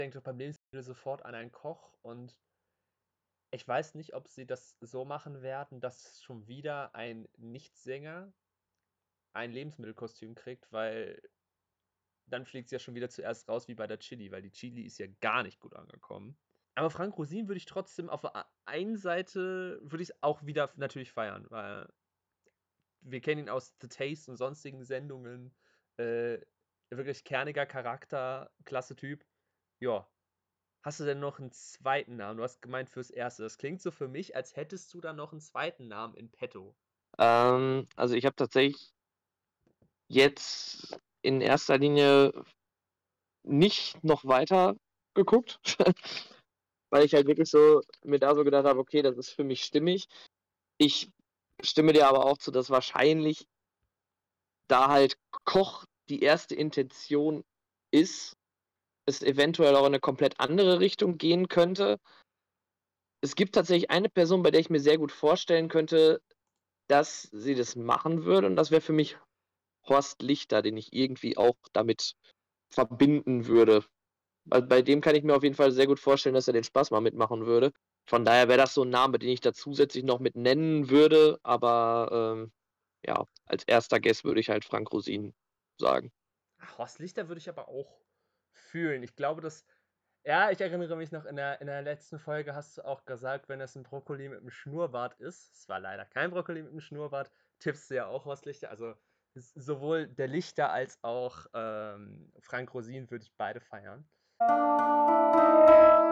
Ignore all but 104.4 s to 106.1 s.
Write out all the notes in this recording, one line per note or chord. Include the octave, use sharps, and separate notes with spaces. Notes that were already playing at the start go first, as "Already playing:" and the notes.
Already playing: A#3
D4
D4
E4
D#4 E4
E4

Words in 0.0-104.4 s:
denkt doch beim Lebensmittel sofort an einen Koch und ich weiß nicht, ob sie das so machen werden, dass schon wieder ein Nichtsänger ein Lebensmittelkostüm kriegt, weil dann fliegt es ja schon wieder zuerst raus wie bei der Chili, weil die Chili ist ja gar nicht gut angekommen. Aber Frank Rosin würde ich trotzdem auf der einen Seite würde ich auch wieder natürlich feiern, weil wir kennen ihn aus The Taste und sonstigen Sendungen. Äh, wirklich kerniger Charakter, klasse Typ. Ja. Hast du denn noch einen zweiten Namen? Du hast gemeint fürs erste. Das klingt so für mich, als hättest du da noch einen zweiten Namen in petto. Ähm, also ich habe tatsächlich jetzt in erster Linie nicht noch weiter geguckt, weil ich halt wirklich so mir da so gedacht habe, okay, das ist für mich stimmig. Ich stimme dir aber auch zu, dass wahrscheinlich da halt Koch die erste Intention ist, es eventuell auch in eine komplett andere Richtung gehen könnte. Es gibt tatsächlich eine Person, bei der ich mir sehr gut vorstellen könnte, dass sie das machen würde. Und das wäre für mich Horst Lichter, den ich irgendwie auch damit verbinden würde. Also bei dem kann ich mir auf jeden Fall sehr gut vorstellen, dass er den Spaß mal mitmachen würde. Von daher wäre das so ein Name, den ich da zusätzlich noch mit nennen würde. Aber ähm, ja, als erster Guest würde ich halt Frank Rosin sagen. Horst Lichter würde ich aber auch fühlen. Ich glaube, dass Ja, ich erinnere mich noch, in der, in der letzten Folge hast du auch gesagt, wenn es ein Brokkoli mit einem Schnurrbart ist, es war leider kein Brokkoli mit einem Schnurrbart, tippst du ja auch was Lichter. Also sowohl der Lichter als auch ähm, Frank Rosin würde ich beide feiern.